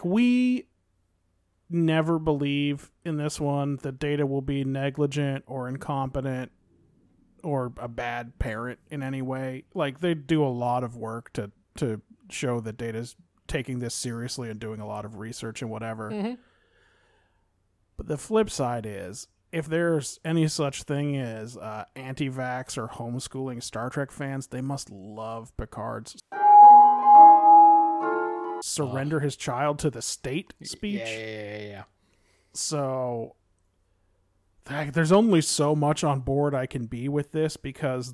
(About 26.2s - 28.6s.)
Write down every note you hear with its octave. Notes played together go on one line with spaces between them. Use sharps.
G4 G#4 A#4 G5
B3 C4 B5
G#5 C6
C#4 D#4 E4 D#5
F4 A4 C#5
B5